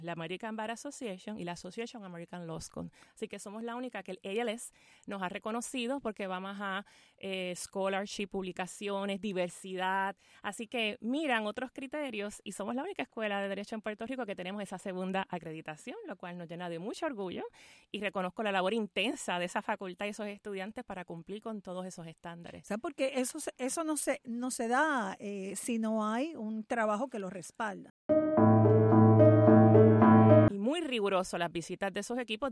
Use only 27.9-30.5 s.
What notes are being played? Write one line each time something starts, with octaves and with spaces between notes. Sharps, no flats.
D#4
A2
A3
A2
D#4
A2
A3
A2
D#4